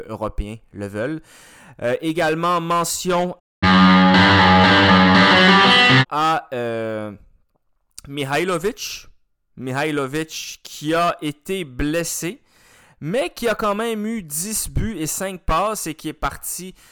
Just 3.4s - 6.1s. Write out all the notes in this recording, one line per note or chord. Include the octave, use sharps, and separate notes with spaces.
F#2
G2
F#2
G2
F#2
G2
F#3
G3
B3
C3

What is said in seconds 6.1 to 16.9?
à euh, Mihailovic. Mihailovic qui a été blessé mais qui a quand même eu 10 buts et 5 passes et qui est parti